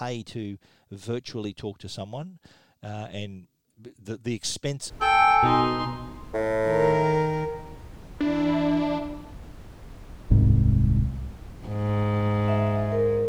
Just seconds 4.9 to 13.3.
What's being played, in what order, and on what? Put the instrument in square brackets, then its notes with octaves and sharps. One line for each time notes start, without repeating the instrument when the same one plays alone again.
[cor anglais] A4 [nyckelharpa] G5 [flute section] G#5
[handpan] B2 [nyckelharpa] D#4 C6
[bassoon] A2
[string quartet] D#3 A#4
[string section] E3 E4 [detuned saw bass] D4
[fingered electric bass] D#1 C2 G#2 C4
[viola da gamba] G#2
[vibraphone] E5
A#4